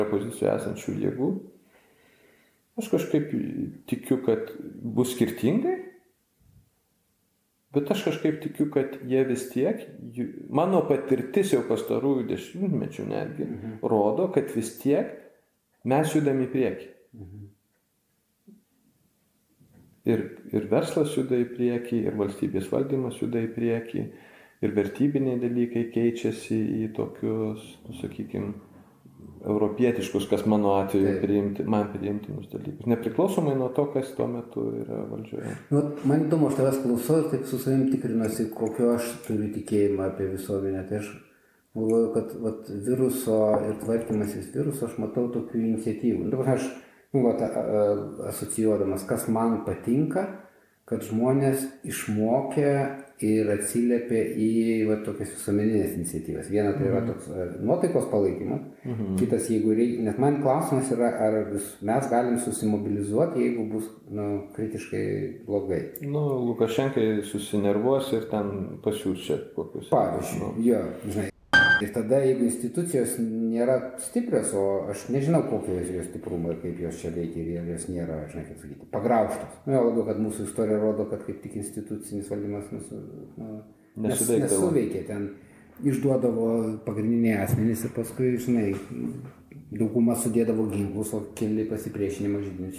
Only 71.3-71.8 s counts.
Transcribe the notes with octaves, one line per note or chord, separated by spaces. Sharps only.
G6